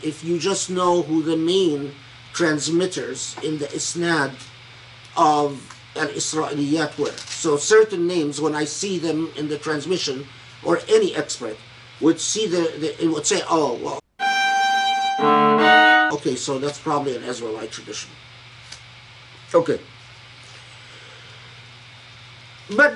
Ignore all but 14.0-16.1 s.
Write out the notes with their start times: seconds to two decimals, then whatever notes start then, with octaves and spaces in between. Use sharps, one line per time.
14.21 G5
15.20 D3 A3
15.58 D#4 F#5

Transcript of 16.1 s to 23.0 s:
okay, so that's probably an Israelite tradition. Okay. But